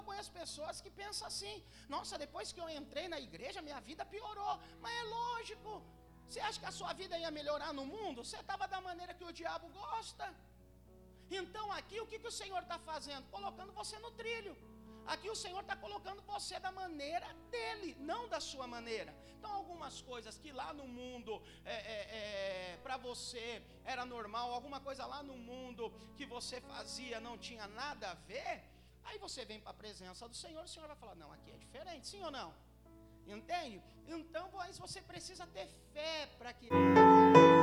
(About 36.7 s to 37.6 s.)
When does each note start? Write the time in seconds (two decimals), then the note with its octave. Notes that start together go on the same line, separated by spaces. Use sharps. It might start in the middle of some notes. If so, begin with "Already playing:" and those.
Already playing: F#2 E3 B4
36.96 F#2 A4
37.35 E3 B4